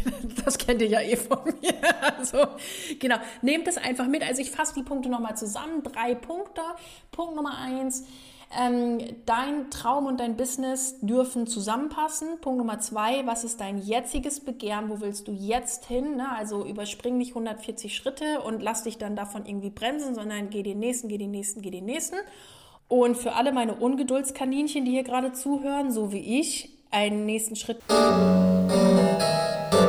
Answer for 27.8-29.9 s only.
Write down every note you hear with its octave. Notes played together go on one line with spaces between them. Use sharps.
A3 A#3 D4 G4 G#4
F#2
F#3 G3 A#3
E3
D#3 E5 G#5
G2 F3 F#3 A4 E5 D6